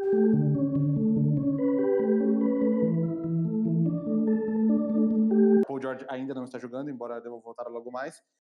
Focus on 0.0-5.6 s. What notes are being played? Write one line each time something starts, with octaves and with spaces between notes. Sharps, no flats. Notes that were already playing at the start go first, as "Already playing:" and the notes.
Already playing: G4
A3
D3
C#4
D3
A3
D3
C#4
B4
G4
A3
C#4
B4
A3
E3
E4
E3
A3
E3
D4
A3
A4
A3
D4
A3
A3
G4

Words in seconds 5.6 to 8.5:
Paul George ainda não está jogando, embora deva voltar logo mais.